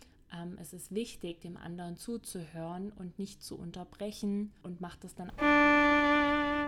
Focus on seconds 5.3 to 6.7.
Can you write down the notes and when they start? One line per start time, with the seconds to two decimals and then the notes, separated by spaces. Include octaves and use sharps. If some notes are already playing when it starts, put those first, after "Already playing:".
5.40 D4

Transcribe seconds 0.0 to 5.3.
Ähm, es ist wichtig, dem anderen zuzuhören und nicht zu unterbrechen und macht das dann